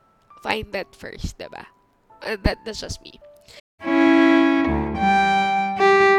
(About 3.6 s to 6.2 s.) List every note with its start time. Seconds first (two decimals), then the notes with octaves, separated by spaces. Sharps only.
3.84 C#4 E4
4.69 D2
4.98 G3 G5
5.78 G4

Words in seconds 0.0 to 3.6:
Find that first, diba? Uh, that, that's just me.